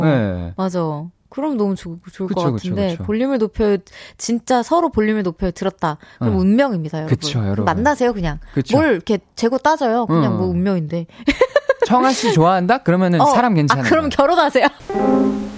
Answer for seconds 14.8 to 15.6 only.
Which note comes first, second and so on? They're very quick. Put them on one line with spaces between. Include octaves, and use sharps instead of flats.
G4 G#3 C4 C#4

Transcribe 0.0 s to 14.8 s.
네. 맞아. 그럼 너무 좋, 좋을 그쵸, 것 같은데 그쵸, 그쵸. 볼륨을 높여 진짜 서로 볼륨을 높여 들었다. 그럼 어. 운명입니다, 여러분. 그쵸, 여러분. 만나세요 그냥. 뭘 이렇게 재고 따져요. 그냥 어. 뭐 운명인데. 청아 씨 좋아한다? 그러면은 어, 사람 괜찮아요. 아, 그럼 결혼하세요.